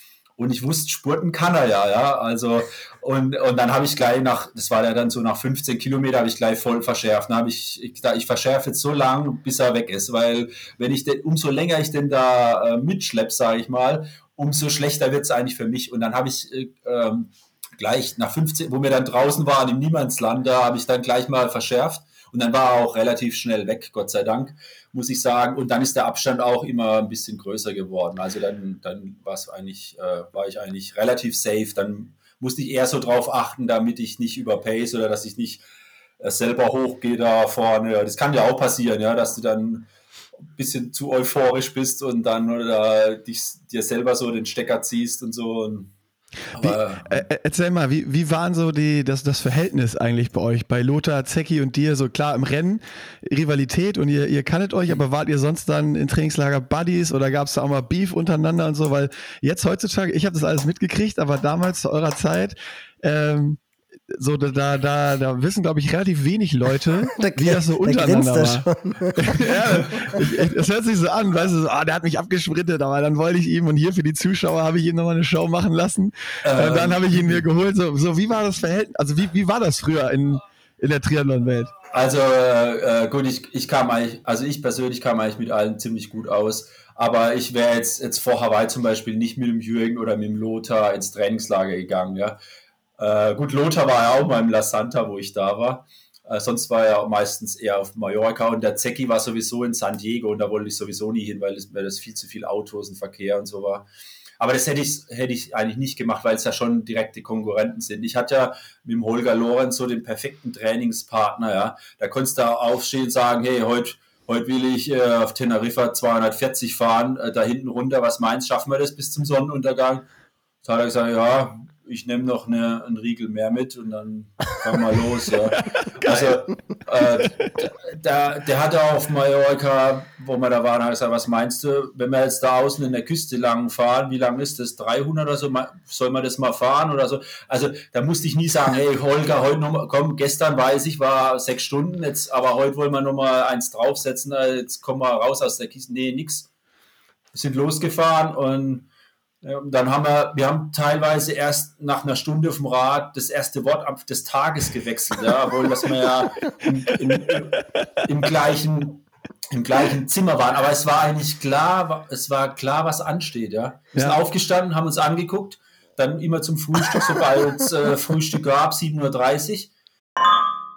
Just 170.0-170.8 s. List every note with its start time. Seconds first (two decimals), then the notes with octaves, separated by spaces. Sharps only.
170.17 C6
170.25 D#6
170.32 D6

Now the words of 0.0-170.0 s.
und ich wusste, Spurten kann er ja, ja. Also, und, und dann habe ich gleich nach, das war ja dann so nach 15 Kilometer, habe ich gleich voll verschärft. Dann habe ich, ich, ich verschärfe jetzt so lang, bis er weg ist, weil wenn ich denn, umso länger ich denn da äh, mitschlepp, sage ich mal, umso schlechter wird es eigentlich für mich. Und dann habe ich äh, ähm, gleich nach 15, wo wir dann draußen waren im Niemandsland, da habe ich dann gleich mal verschärft und dann war er auch relativ schnell weg, Gott sei Dank, muss ich sagen. Und dann ist der Abstand auch immer ein bisschen größer geworden. Also dann, dann war es eigentlich, äh, war ich eigentlich relativ safe. Dann musste ich eher so drauf achten, damit ich nicht überpace oder dass ich nicht äh, selber hochgehe da vorne. Das kann ja auch passieren, ja, dass du dann ein bisschen zu euphorisch bist und dann oder dich, dir selber so den Stecker ziehst und so. Und wie, äh, äh, erzähl mal, wie, wie waren so die, das, das Verhältnis eigentlich bei euch, bei Lothar, Zecki und dir? So klar im Rennen, Rivalität und ihr, ihr kanntet euch, aber wart ihr sonst dann in Trainingslager Buddies oder gab es da auch mal Beef untereinander und so? Weil jetzt heutzutage, ich habe das alles mitgekriegt, aber damals zu eurer Zeit, ähm, so da, da, da wissen, glaube ich, relativ wenig Leute, wie das so untereinander war. ja, ich, ich, das hört sich so an, weißt du, so, ah, der hat mich abgesprittet, aber dann wollte ich ihm und hier für die Zuschauer habe ich ihm nochmal eine Show machen lassen. Ähm. Und dann habe ich ihn mir geholt. So, so wie war das Verhältnis, also wie, wie war das früher in, in der Triathlon-Welt? Also äh, gut, ich, ich kam eigentlich, also ich persönlich kam eigentlich mit allen ziemlich gut aus. Aber ich wäre jetzt, jetzt vor Hawaii zum Beispiel nicht mit dem Jürgen oder mit dem Lothar ins Trainingslager gegangen, ja. Äh, gut, Lothar war ja auch mal im La Santa, wo ich da war. Äh, sonst war er meistens eher auf Mallorca und der Zecki war sowieso in San Diego und da wollte ich sowieso nie hin, weil, es, weil das viel zu viel Autos und Verkehr und so war. Aber das hätte ich, hätte ich eigentlich nicht gemacht, weil es ja schon direkte Konkurrenten sind. Ich hatte ja mit dem Holger Lorenz so den perfekten Trainingspartner, ja. Da konntest du aufstehen und sagen, hey, heute heute will ich äh, auf Teneriffa 240 fahren, äh, da hinten runter, was meinst, schaffen wir das bis zum Sonnenuntergang? Da hat er gesagt, ja, ich nehme noch eine, einen Riegel mehr mit und dann fahren wir los. Ja. also, äh, der, der hatte auf Mallorca, wo wir da waren, hat gesagt, was meinst du, wenn wir jetzt da außen in der Küste lang fahren, wie lang ist das? 300 oder so? Soll man das mal fahren oder so? Also, da musste ich nie sagen, hey, Holger, heute noch mal, komm, gestern weiß ich, war sechs Stunden, jetzt, aber heute wollen wir noch mal eins draufsetzen, äh, jetzt kommen wir raus aus der Kiste. Nee, nix. Wir sind losgefahren und dann haben wir, wir haben teilweise erst nach einer Stunde vom Rad das erste Wort des Tages gewechselt, ja, obwohl dass wir ja im, im, im, gleichen, im gleichen Zimmer waren. Aber es war eigentlich klar, es war klar, was ansteht, ja. Wir ja. sind aufgestanden, haben uns angeguckt, dann immer zum Frühstück, sobald es äh, Frühstück gab, 7.30 Uhr